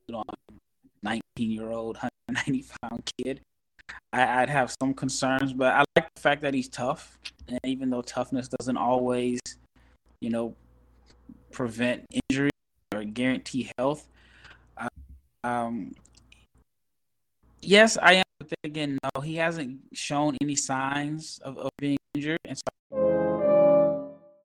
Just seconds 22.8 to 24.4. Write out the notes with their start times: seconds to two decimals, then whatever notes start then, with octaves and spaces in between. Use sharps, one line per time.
22.93 F2 C#3 E3 G#3 C5
23.39 F#2 C#3 E3 G#3 C#4 D5